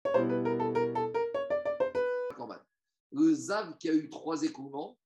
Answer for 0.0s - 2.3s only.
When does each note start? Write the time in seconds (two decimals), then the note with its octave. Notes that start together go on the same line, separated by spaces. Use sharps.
0.05 C#5
0.14 B2 G3 B3 E4 C5
0.29 B4
0.45 A#4
0.60 A4
0.75 A#4
0.95 A4
1.14 A#4
1.34 C#5
1.50 D5
1.65 D5
1.80 C5
1.95 B4